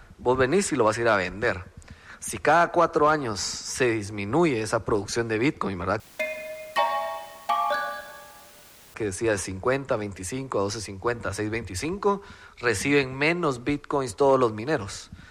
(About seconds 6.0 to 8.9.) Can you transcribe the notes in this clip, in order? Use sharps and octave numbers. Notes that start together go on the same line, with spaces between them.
D#5 C7 D#7
D5 E5 G#5 A#5 C#6 A#6
F5 G#5 A5 C#6 D6
D5 F#6 G#6